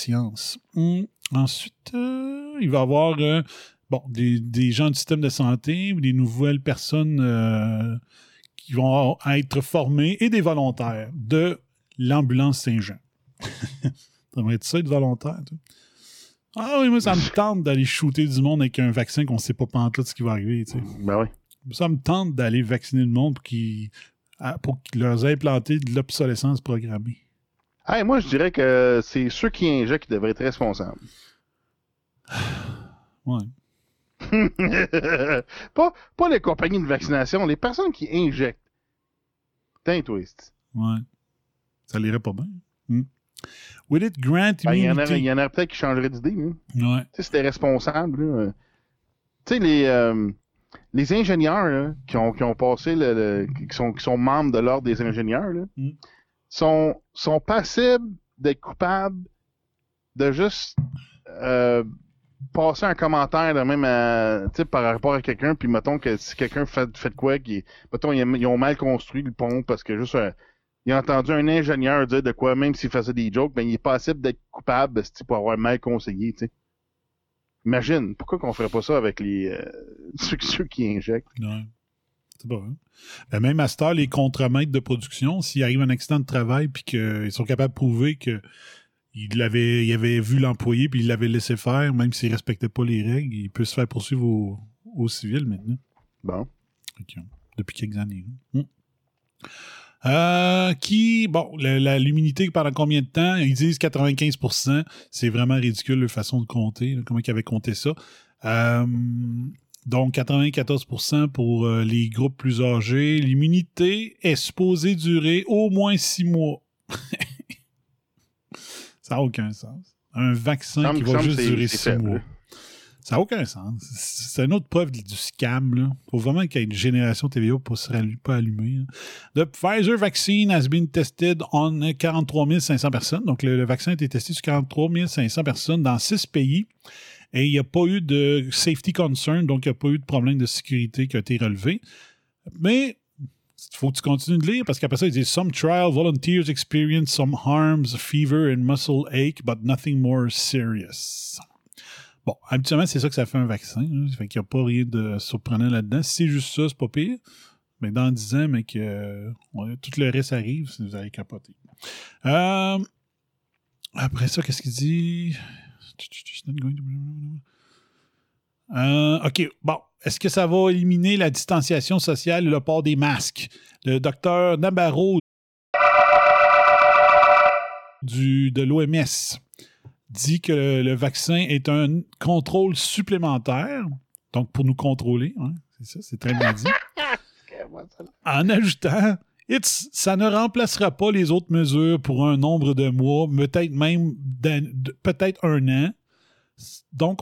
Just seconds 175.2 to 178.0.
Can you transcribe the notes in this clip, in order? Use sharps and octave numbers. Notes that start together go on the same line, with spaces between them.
D5 F5 F#5 B5 D6 E6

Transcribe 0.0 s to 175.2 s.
science. Hum. Ensuite, euh, il va y avoir euh, bon, des, des gens du système de santé ou des nouvelles personnes euh, qui vont être formées et des volontaires de l'ambulance Saint-Jean. ça va être ça, être volontaire. toi? Ah oui, moi, ça me tente d'aller shooter du monde avec un vaccin qu'on sait pas pantoute ce qui va arriver. tu sais. Ben oui. Ça me tente d'aller vacciner le monde pour qu'ils à- pour leur implanter de l'obsolescence programmée. Hey, moi, je dirais que c'est ceux qui injectent qui devraient être responsables. Ouais. pas, pas les compagnies de vaccination, les personnes qui injectent. Putain, twist. Ouais. Ça l'irait pas bien. Hmm. Will it grant Ben, Il y en aurait, immunity? il y en aurait peut-être qui changeraient d'idée. hein. Ouais. Tu sais, c'était responsable. euh. Tu sais, les, euh, les ingénieurs là, qui, ont, qui ont passé, le, le- qui, sont, qui sont membres de l'ordre des ingénieurs, là, Mm. sont, sont passibles d'être coupables de juste euh, passer un commentaire là, même à, par rapport à quelqu'un, puis mettons que si quelqu'un fait, fait de quoi, qui, mettons, ils, ils ont mal construit le pont parce que juste euh, il a entendu un ingénieur dire de quoi, même s'il faisait des jokes, ben il est passible d'être coupable pour avoir mal conseillé, tu sais. Imagine, pourquoi qu'on ferait pas ça avec les euh, ceux, ceux qui injectent? Ouais. C'est pas vrai. Ben, même à cette heure, les contremaîtres de production, s'il arrive un accident de travail puis qu'ils sont capables de prouver que il avait, il avait vu l'employé puis il l'avait laissé faire, même s'il respectait pas les règles, il peut se faire poursuivre au, au civil maintenant. Bon. Que, depuis quelques années. hein. Hmm. Euh, qui, bon, l'immunité pendant combien de temps? Ils disent 95%. C'est vraiment ridicule la façon de compter, là, comment ils avaient compté ça. Euh, donc 94% pour euh, les groupes plus âgés. L'immunité est supposée durer au moins six mois. ça n'a aucun sens. Un vaccin qui va juste durer six mois. Ça n'a aucun sens. C'est une autre preuve du scam. Il faut vraiment qu'il y ait une génération TVA pour se pas allumer. The Pfizer vaccine has been tested on 43 500 personnes. Donc, le, vaccin a été testé sur 43 500 personnes dans six pays. Et il n'y a pas eu de safety concern, donc il n'y a pas eu de problème de sécurité qui a été relevé. Mais il faut que tu continues de lire parce qu'après ça, il dit Some trial volunteers experience some harms, fever and muscle ache, but nothing more serious. Bon, habituellement, c'est ça que ça fait un vaccin. hein. Fait qu'il n'y a pas rien de surprenant là-dedans. Si c'est juste ça, c'est pas pire. Mais dans 10 ans, mais que tout le reste arrive, vous allez capoter. Euh, après ça, qu'est-ce qu'il dit? Euh, OK, bon. Est-ce que ça va éliminer la distanciation sociale et le port des masques? Le docteur Nabarro